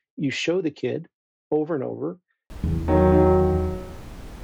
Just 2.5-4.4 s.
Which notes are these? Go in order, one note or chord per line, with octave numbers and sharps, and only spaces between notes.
E2
D#3 F#3
D#3 F#3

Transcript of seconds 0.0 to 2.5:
you show the kid over and over